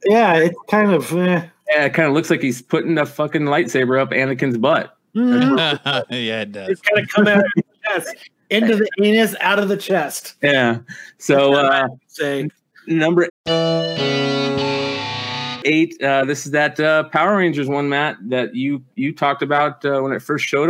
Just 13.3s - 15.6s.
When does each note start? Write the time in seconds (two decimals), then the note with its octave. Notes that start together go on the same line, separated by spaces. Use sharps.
13.48 E3 D5
13.98 C#3 B3
14.58 B3 A5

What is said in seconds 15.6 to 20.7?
eight, uh, this is that uh, Power Rangers one, Matt, that you you talked about uh, when it first showed